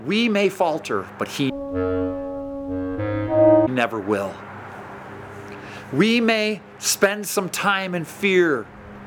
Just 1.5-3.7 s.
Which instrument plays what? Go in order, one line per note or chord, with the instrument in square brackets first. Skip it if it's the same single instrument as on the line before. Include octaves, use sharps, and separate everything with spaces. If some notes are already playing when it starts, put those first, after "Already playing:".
Already playing: [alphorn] C#4
[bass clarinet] F#2
F#2
G#2
[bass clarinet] A2 [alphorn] D#4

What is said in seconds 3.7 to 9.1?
never will. We may spend some time in fear